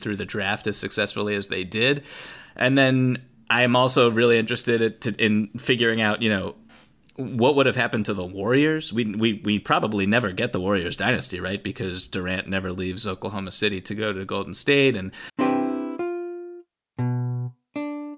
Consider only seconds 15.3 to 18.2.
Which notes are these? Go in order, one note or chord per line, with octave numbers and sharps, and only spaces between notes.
C4 D4 E4 G4 B4
F4
B2
D4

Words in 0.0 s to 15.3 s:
through the draft as successfully as they did, and then I am also really interested in figuring out you know what would have happened to the Warriors? We, we we probably never get the Warriors dynasty, right? Because Durant never leaves Oklahoma City to go to Golden State, and